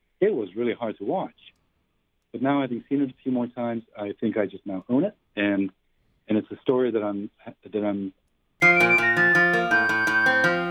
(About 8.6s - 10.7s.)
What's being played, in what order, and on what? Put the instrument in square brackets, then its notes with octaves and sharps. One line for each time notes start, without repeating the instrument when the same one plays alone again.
[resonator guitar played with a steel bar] F3 [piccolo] C7
[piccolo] D7
[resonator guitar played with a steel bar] A#2
[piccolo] D7
[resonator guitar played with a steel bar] A#2 [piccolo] A#6
[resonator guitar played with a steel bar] F3 [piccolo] A6
[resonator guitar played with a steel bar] F3
A#3
[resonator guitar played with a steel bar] A2 [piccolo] G6
[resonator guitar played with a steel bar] A2
A2
C4
F3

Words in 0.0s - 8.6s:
it was really hard to watch. But now, having seen it a few more times, I think I just now own it, and and it's a story that I'm that I'm